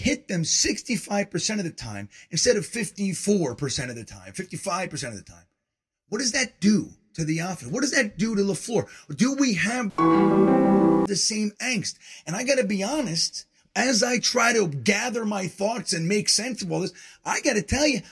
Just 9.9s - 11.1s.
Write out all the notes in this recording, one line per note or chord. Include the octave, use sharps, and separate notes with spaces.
E3 C#6
G3
G3
C4
G3
E3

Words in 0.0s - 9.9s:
hit them 65% of the time instead of 54% of the time, 55% of the time, what does that do to the offense? What does that do to LaFleur? Do we have